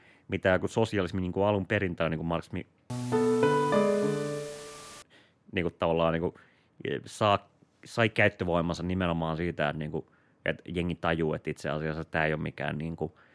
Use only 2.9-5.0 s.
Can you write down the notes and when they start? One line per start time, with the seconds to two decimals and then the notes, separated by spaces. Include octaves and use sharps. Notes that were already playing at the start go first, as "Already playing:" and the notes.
Already playing: B2
3.12 B3 A4
3.42 D3 B4
3.72 G#3 D5
4.02 D3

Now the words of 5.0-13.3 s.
niin kuin tavallaan niin kuin, saa, sai käyttövoimansa nimenomaan siitä, että, niin kuin, että jengi tajuu, että itse asiassa tämä ei ole mikään niin kuin,